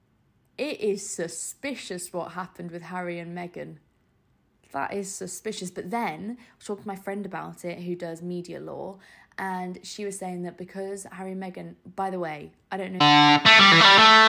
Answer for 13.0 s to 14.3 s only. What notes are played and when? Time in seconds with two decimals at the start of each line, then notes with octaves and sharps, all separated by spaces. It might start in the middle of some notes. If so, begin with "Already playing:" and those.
Already playing: D3
13.46 A3
13.59 G3
13.72 E3
13.81 A3
13.85 G3
13.99 A3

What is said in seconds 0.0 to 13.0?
it is suspicious what happened with Harry and Meghan that is suspicious. But then I talking to my friend about it who does media law, and she was saying that because Harry and Meghan, by the way, I don't know